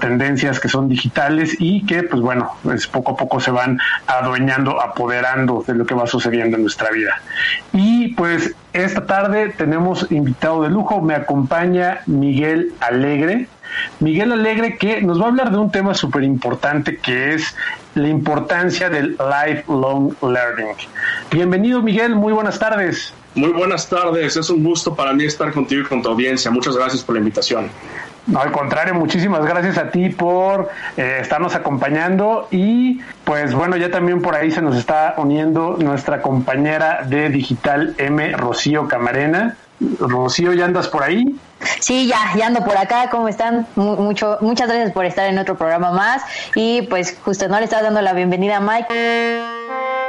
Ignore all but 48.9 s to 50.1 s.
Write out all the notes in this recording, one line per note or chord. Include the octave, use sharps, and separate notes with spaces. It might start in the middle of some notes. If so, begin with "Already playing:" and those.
Already playing: A#3
C4